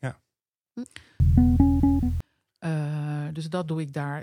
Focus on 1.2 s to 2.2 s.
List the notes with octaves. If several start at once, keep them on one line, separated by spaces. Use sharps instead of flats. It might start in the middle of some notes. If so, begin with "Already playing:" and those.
Already playing: E1 E2 C#3
B3
C#4
C#4
B3